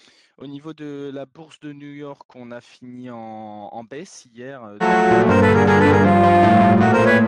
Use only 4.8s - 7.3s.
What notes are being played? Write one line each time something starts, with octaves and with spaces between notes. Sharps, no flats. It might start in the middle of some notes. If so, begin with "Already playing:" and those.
Already playing: F3 F#3 A3 F#4
F#3
A#2
G2 A#4 C5
A4 B4
D3
G#4 A#4
D3 G#4 A#4
A4 B4
G2
G#4 A#4
F3 F4
F3
A2
A2
A#2 F#4
A#4 C5
A#2
B4 C#5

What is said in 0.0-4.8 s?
Au niveau de la bourse de New York, on a fini en, baisse hier, euh,